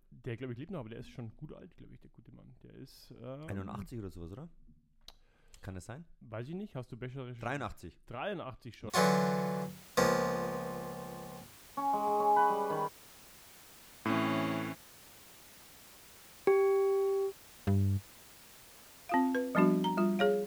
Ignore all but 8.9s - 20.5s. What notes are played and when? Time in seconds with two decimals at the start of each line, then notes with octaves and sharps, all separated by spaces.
8.94 D3 E3 F#3 F4 F#4
9.97 C#2 F3 A#3 B3
11.77 C#4
11.93 G#3
12.07 G#4
12.20 C#4
12.36 B4
12.49 G3
12.70 D#3
14.05 A2 E3 C4 C#4
16.47 G4
17.67 G2
19.09 C4 F4 F5
19.35 B4
19.55 F3 G3 B3 D4 F#4
19.84 A#5
19.97 G3 F4
20.19 G#4 C#5 F5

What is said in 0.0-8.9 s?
Der, glaube ich, lebt noch, aber der ist schon gut alt, glaube ich, der gute Mann. Der ist. Ähm, 81 oder sowas, oder? Kann das sein? Weiß ich nicht, hast du besser recherchiert? 83. 83 schon.